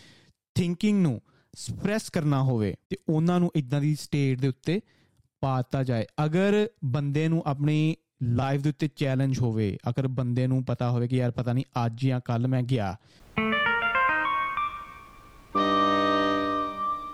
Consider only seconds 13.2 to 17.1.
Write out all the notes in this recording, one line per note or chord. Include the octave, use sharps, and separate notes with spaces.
A3
D5
A#4
F5
C5
D#4
C#6
D6
G2 D#4 D#5 D6